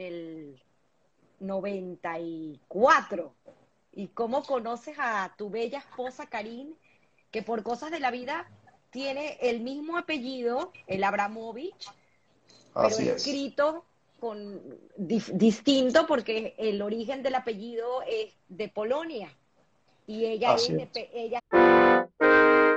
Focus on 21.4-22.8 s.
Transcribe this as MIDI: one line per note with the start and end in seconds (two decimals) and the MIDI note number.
21.53 21.97 53
21.53 21.97 55
21.53 21.97 59
21.53 21.97 65
21.53 21.97 69
21.53 21.97 71
22.21 22.73 60
22.21 22.73 63
22.21 22.73 68
22.21 22.73 70
22.21 22.73 72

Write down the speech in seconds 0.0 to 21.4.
el 94. ¿Y cómo conoces a tu bella esposa Karin, que por cosas de la vida tiene el mismo apellido, el Abramovich, pero escrito con, distinto porque el origen del apellido es de Polonia y ella, es, ella